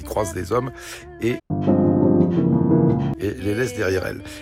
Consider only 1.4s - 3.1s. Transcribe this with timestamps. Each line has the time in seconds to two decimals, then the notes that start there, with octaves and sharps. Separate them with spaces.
1.50 G1
1.67 G2 F3 G#3 C4
1.84 G1
2.01 G2 F3 G#3 C4
2.18 F2
2.36 C#3 E3 A#3
2.52 F2
2.70 C#3 E3 A#3
2.87 C#2